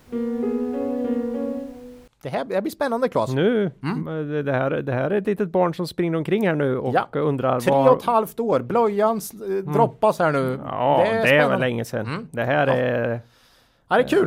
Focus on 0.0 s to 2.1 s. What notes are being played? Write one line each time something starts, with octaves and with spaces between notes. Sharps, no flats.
A#3 B3
G#4
C#4
A#3
C#4